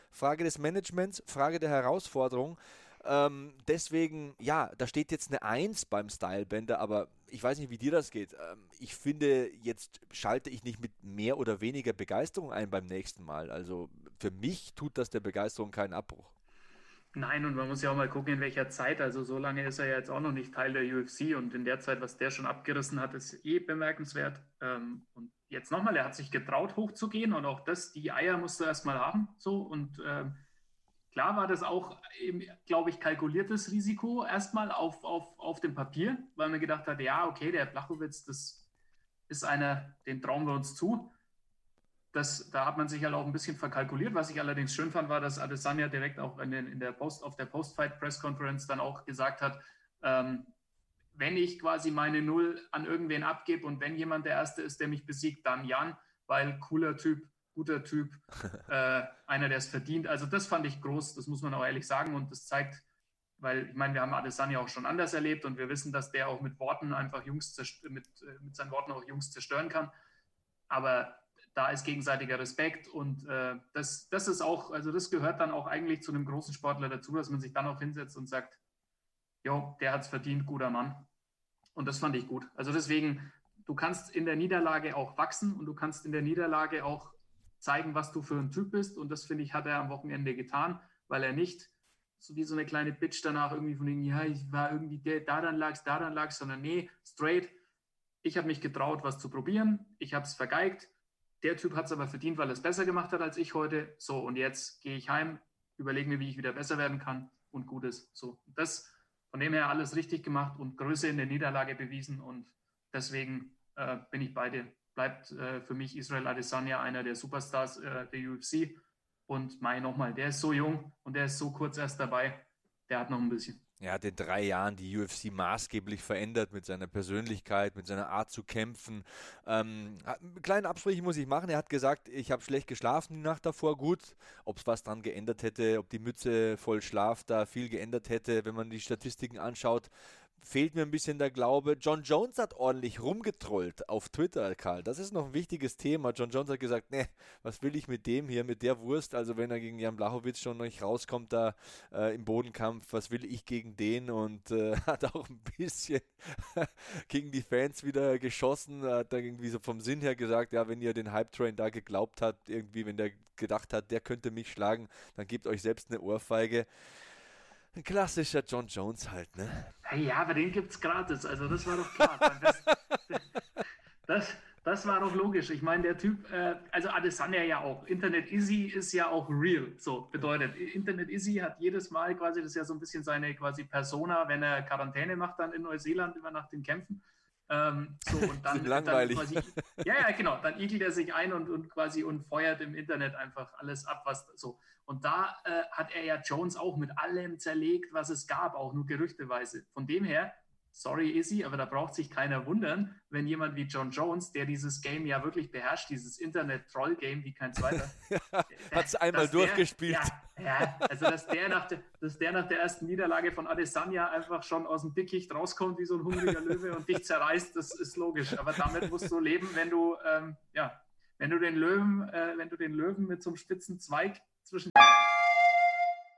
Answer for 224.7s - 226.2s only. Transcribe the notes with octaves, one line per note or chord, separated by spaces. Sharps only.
F5 G#5 D6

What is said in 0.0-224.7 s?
Frage des Managements, Frage der Herausforderung. Ähm, deswegen, ja, da steht jetzt eine Eins beim Stylebender, aber ich weiß nicht, wie dir das geht. Ähm, ich finde, jetzt schalte ich nicht mit mehr oder weniger Begeisterung ein beim nächsten Mal. Also für mich tut das der Begeisterung keinen Abbruch. Nein, und man muss ja auch mal gucken, in welcher Zeit. Also so lange ist er ja jetzt auch noch nicht Teil der UFC und in der Zeit, was der schon abgerissen hat, ist eh bemerkenswert. Ähm, und jetzt nochmal, er hat sich getraut, hochzugehen und auch das, die Eier musst du erstmal haben. So und ähm, klar war das auch, glaube ich, kalkuliertes Risiko erstmal auf, auf, auf dem Papier, weil man gedacht hat, ja, okay, der Blachowitz, das ist einer, den trauen wir uns zu. Das, da hat man sich halt auch ein bisschen verkalkuliert. Was ich allerdings schön fand, war, dass Adesanya direkt auch in, den, in der Post, auf der Post-Fight-Press-Conference dann auch gesagt hat, ähm, wenn ich quasi meine Null an irgendwen abgebe und wenn jemand der Erste ist, der mich besiegt, dann Jan, weil cooler Typ, guter Typ, äh, einer, der es verdient. Also das fand ich groß, das muss man auch ehrlich sagen und das zeigt, weil ich meine, wir haben Adesanya auch schon anders erlebt und wir wissen, dass der auch mit Worten einfach Jungs mit, äh, mit seinen Worten auch Jungs zerstören kann. Aber da ist gegenseitiger Respekt und äh, das, das ist auch, also das gehört dann auch eigentlich zu einem großen Sportler dazu, dass man sich dann auch hinsetzt und sagt, jo, der hat es verdient, guter Mann. Und das fand ich gut. Also deswegen, du kannst in der Niederlage auch wachsen und du kannst in der Niederlage auch zeigen, was du für ein Typ bist. Und das finde ich, hat er am Wochenende getan, weil er nicht so wie so eine kleine Bitch danach irgendwie von ihm, ja, ich war irgendwie der, daran lag's, daran lag's, sondern nee, straight, ich habe mich getraut, was zu probieren. Ich habe es vergeigt. Der Typ hat es aber verdient, weil er es besser gemacht hat als ich heute. So, und jetzt gehe ich heim, überlege mir, wie ich wieder besser werden kann und gut ist. So, das von dem her alles richtig gemacht und Größe in der Niederlage bewiesen. Und deswegen äh, bin ich bei dir. Bleibt äh, für mich Israel Adesanya einer der Superstars äh, der UFC. Und Mai nochmal, der ist so jung und der ist so kurz erst dabei. Der hat noch ein bisschen. Er hat in drei Jahren die UFC maßgeblich verändert mit seiner Persönlichkeit, mit seiner Art zu kämpfen. Ähm, einen kleinen Absprich muss ich machen. Er hat gesagt, ich habe schlecht geschlafen die Nacht davor. Gut, ob es was dran geändert hätte, ob die Mütze voll Schlaf da viel geändert hätte, wenn man die Statistiken anschaut, fehlt mir ein bisschen der Glaube. John Jones hat ordentlich rumgetrollt auf Twitter, Karl. Das ist noch ein wichtiges Thema. John Jones hat gesagt, ne, was will ich mit dem hier, mit der Wurst? Also wenn er gegen Jan Blachowitz schon nicht rauskommt da äh, im Bodenkampf, was will ich gegen den? Und äh, hat auch ein bisschen gegen die Fans wieder geschossen. Hat da irgendwie so vom Sinn her gesagt, ja, wenn ihr den Hype Train da geglaubt habt, irgendwie, wenn der gedacht hat, der könnte mich schlagen, dann gebt euch selbst eine Ohrfeige. Ein klassischer John Jones halt, ne? Ja, aber den gibt's gratis, also das war doch klar. Das, das, das war doch logisch. Ich meine, der Typ, äh, also Adesanya ja auch. Internet Easy ist ja auch real. So bedeutet, Internet Easy hat jedes Mal quasi, das ist ja so ein bisschen seine quasi Persona, wenn er Quarantäne macht dann in Neuseeland immer nach den Kämpfen. Ähm, so, und dann, langweilig. Dann quasi, ja, ja, genau. Dann igelt er sich ein und, und quasi und feuert im Internet einfach alles ab, was so. Und da äh, hat er ja Jones auch mit allem zerlegt, was es gab, auch nur gerüchteweise. Von dem her sorry Izzy, aber da braucht sich keiner wundern, wenn jemand wie John Jones, der dieses Game ja wirklich beherrscht, dieses Internet-Troll-Game wie kein zweiter, hat es einmal durchgespielt. Der, ja, ja, also dass der, nach der, dass der nach der ersten Niederlage von Adesanya einfach schon aus dem Dickicht rauskommt wie so ein hungriger Löwe und dich zerreißt, das ist logisch. Aber damit musst du leben, wenn du, ähm, ja, wenn du den Löwen, äh, wenn du den Löwen mit so einem spitzen Zweig zwischen